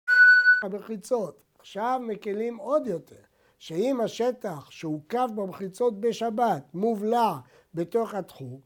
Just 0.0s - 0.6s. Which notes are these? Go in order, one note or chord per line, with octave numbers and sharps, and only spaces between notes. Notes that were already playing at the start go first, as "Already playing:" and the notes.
F#6